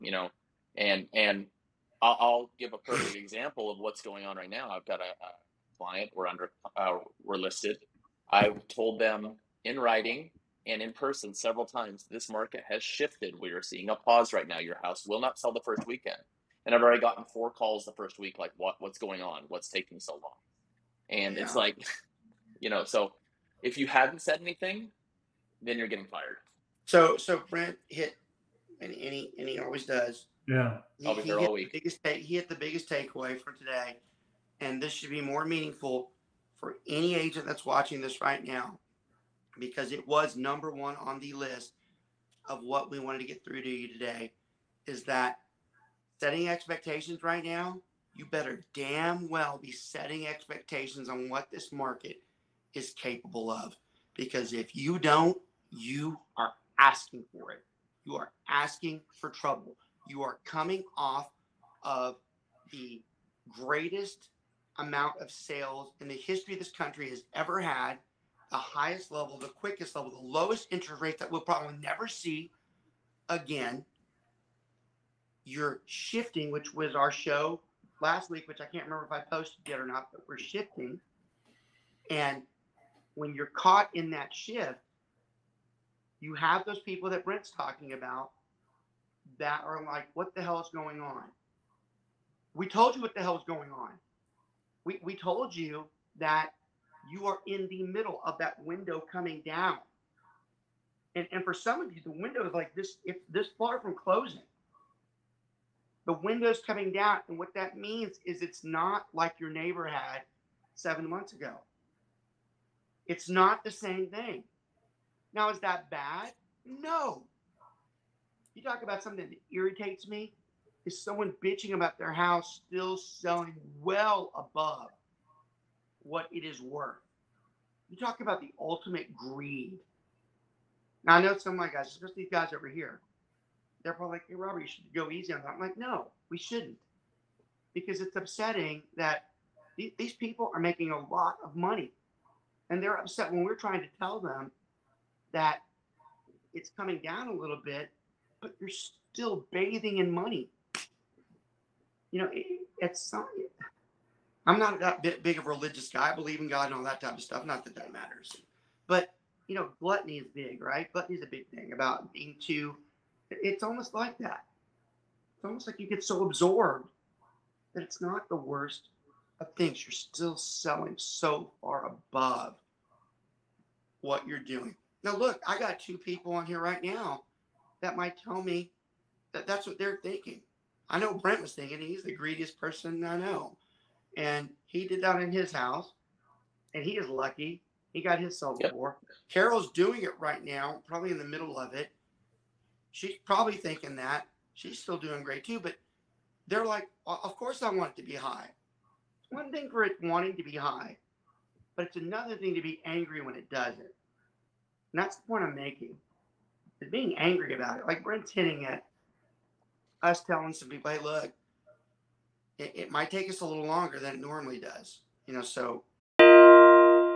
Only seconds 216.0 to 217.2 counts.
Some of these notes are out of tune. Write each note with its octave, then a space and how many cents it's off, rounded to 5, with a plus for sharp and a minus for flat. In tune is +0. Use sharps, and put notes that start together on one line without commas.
F4 +0 A#4 +0 D#5 +15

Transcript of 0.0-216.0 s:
You know, and and I'll, I'll give a perfect example of what's going on right now. I've got a, a client. We're under. Uh, we're listed. I've told them in writing and in person several times. This market has shifted. We are seeing a pause right now. Your house will not sell the first weekend. And I've already gotten four calls the first week, like, what what's going on? What's taking so long? And yeah. it's like you know, so if you haven't said anything, then you're getting fired. So so Brent hit and, and he and he always does. Yeah. He, I'll be here all week. Biggest take, he hit the biggest takeaway for today. And this should be more meaningful for any agent that's watching this right now because it was number one on the list of what we wanted to get through to you today is that setting expectations right now you better damn well be setting expectations on what this market is capable of. Because if you don't, you are asking for it. You are asking for trouble. You are coming off of the greatest amount of sales in the history this country has ever had, the highest level, the quickest level, the lowest interest rate that we'll probably never see again. You're shifting, which was our show last week, which I can't remember if I posted yet or not, but we're shifting. And when you're caught in that shift, you have those people that Brent's talking about that are like, what the hell is going on? We told you what the hell is going on. We, we told you that you are in the middle of that window coming down. And, and for some of you, the window is like this, it's this far from closing. The window's coming down. And what that means is it's not like your neighbor had seven months ago. It's not the same thing. Now, is that bad? No. You talk about something that irritates me is someone bitching about their house still selling well above what it is worth. You talk about the ultimate greed. Now, I know some of my guys, especially these guys over here, they're probably like, hey, Robert, you should go easy on that. I'm like, no, we shouldn't. Because it's upsetting that these people are making a lot of money. And they're upset when we're trying to tell them that it's coming down a little bit, but you're still bathing in money. You know, it, it's something. I'm not that big of a religious guy. I believe in God and all that type of stuff. Not that that matters, but you know, gluttony is big, right? Gluttony is a big thing about being too. It's almost like that. It's almost like you get so absorbed that it's not the worst of things. You're still selling so far above what you're doing. Now, look, I got two people on here right now that might tell me that that's what they're thinking. I know Brent was thinking he's the greediest person I know. And he did that in his house. And he is lucky. He got his sold yep. for. Carol's doing it right now, probably in the middle of it. She's probably thinking that. She's still doing great too. But they're like, of course I want it to be high. It's one thing for it wanting to be high, but it's another thing to be angry when it doesn't. And that's the point I'm making. Is being angry about it. Like Brent's hitting it us telling some people, hey, look, it, it might take us a little longer than it normally does. You know, so